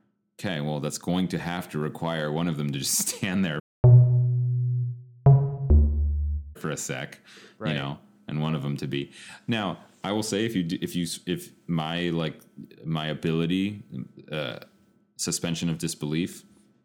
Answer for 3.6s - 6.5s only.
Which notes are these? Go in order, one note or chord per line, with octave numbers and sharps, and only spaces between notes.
B2
C#3
D2